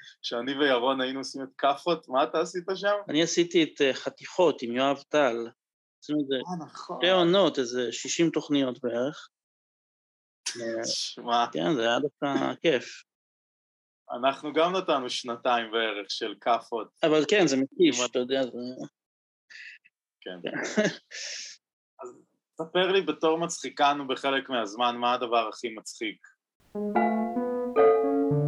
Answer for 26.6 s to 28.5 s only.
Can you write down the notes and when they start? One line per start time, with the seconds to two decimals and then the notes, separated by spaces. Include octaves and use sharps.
26.75 G#3
26.95 A3 F4 B4 F5 G#5
27.36 B3
27.76 C#4 A4 C#5 F5
28.03 C#4
28.31 D3